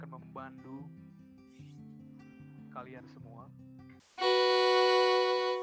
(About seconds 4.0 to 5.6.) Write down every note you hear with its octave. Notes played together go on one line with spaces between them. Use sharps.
F#4 B4